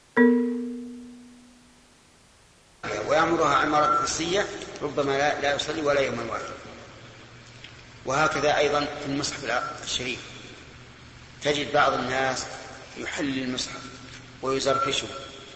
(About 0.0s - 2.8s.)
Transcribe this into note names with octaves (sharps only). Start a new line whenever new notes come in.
B3 A4 A#4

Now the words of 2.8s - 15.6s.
بها ويعمرها عمارة حسية ربما لا, لا يصلي ولا يوما واحد. وهكذا أيضا في المصحف الشريف. تجد بعض الناس يحلل المصحف ويزركشه